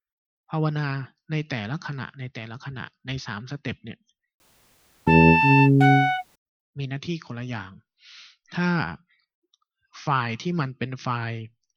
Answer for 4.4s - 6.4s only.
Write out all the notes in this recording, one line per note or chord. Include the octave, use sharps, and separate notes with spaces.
E2 A5
C#3
F#5